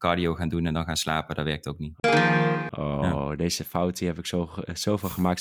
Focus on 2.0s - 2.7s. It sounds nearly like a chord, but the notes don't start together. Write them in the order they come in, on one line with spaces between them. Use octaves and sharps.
A#3 G#4 D#3 F3